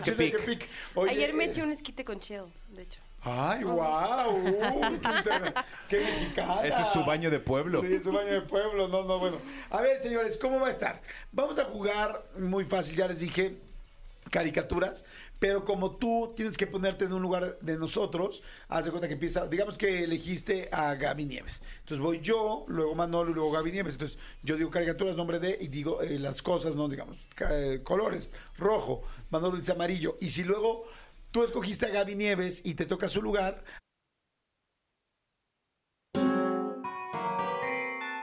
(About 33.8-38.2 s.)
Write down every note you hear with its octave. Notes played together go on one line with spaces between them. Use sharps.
F#3 G#3 C4 F#4 C#5
F#4 B5 C#6 D#7
F#3 A#3 E4
G4 B4 D6
C4 C#6 A#6 C7 D7
A5 F#6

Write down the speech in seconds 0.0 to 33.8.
que pic. Oye, Ayer me eh, eché un esquite con chill, de hecho. Ay, wow, qué, inter- qué mexicana. Ese es su baño de pueblo. Sí, su baño de pueblo, no, no, bueno. A ver, señores, ¿cómo va a estar? Vamos a jugar muy fácil, ya les dije, caricaturas, pero como tú tienes que ponerte en un lugar de nosotros, haz de cuenta que empieza, digamos que elegiste a Gaby Nieves. Entonces voy yo, luego Manolo y luego Gaby Nieves. Entonces yo digo caricaturas, nombre de, y digo eh, las cosas, ¿no? Digamos, eh, colores, rojo, Manolo dice amarillo. Y si luego tú escogiste a Gaby Nieves y te toca su lugar,